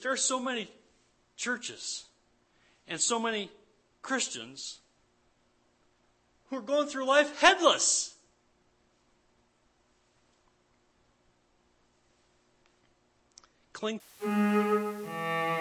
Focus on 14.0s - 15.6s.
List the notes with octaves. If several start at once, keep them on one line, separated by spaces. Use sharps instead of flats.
G#3 G#4
E3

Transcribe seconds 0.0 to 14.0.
there are so many churches and so many Christians who are going through life headless. Cling